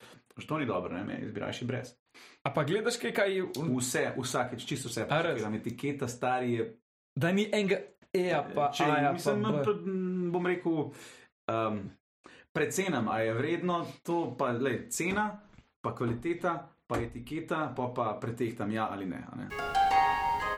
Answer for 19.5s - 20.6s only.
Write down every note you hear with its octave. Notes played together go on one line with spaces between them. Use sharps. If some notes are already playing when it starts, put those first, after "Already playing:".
Already playing: G#4 C#5
F5
G5
G#4 C#5 A#5
G#4 C5 D#5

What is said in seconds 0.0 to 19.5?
Što ni dobro, ne, izbiraš in brez. A pa gledaš kaj, kaj je, Vse, vsakeč, čisto vse. A res? Tam etiketa stari je. da ni enega eja, pa Če, aja, mislim, pa B. p- m, bom rekel, um, precenam, a je vredno to, pa le cena, pa kvaliteta, pa etiketa, pa pa pretehtam ja ali ne.